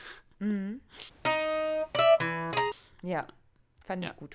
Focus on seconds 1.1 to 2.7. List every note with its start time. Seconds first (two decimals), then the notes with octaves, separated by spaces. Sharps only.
1.25 D#4
1.95 D5 E5
2.20 E3
2.53 G#4 A#5